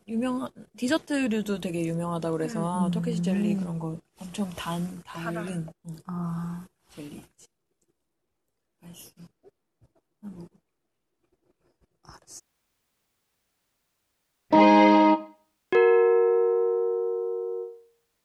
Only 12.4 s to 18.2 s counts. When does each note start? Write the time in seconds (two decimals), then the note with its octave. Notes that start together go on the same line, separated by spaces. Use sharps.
14.52 G#3 D#4 G#4 C5
15.72 F#4 A#4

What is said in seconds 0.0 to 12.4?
유명한 디저트류도 되게 유명하다 그래서 음. 터키시 젤리 그런 거 엄청 단 달은 응, 아, 젤리 맛있어. 하나 먹어.